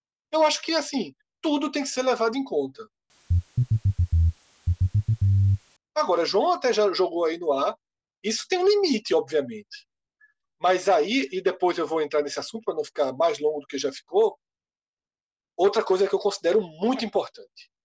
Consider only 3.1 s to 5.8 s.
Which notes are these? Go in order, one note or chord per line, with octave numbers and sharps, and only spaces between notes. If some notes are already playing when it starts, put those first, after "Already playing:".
F2
B2
A2
G2
F2
E2
F2
F#2
G#2
A2
G2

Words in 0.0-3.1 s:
Eu acho que, assim, tudo tem que ser levado em conta.